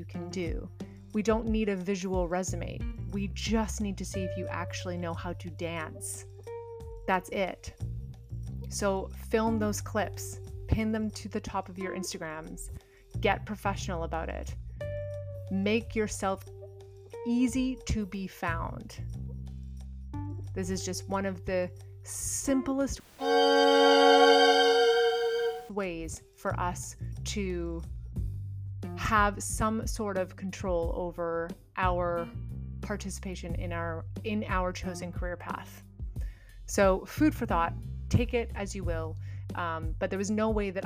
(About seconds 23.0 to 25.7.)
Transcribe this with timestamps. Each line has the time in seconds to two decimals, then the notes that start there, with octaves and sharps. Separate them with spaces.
23.21 C#4 A#4 F#5 G6